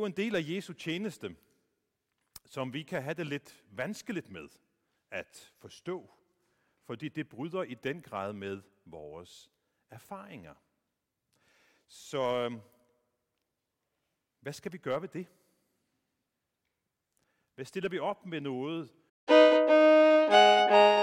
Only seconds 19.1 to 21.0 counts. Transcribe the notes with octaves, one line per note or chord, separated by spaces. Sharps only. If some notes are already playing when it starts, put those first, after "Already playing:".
D#4 B4
D#4
G#3 F#5
G#3 A#5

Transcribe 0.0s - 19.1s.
er jo en del af Jesu tjeneste, som vi kan have det lidt vanskeligt med at forstå, fordi det bryder i den grad med vores erfaringer. Så øhm, hvad skal vi gøre ved det? Hvad stiller vi op med noget,